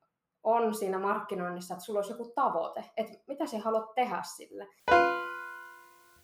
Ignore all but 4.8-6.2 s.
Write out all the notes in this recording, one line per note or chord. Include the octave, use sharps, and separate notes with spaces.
F4 B4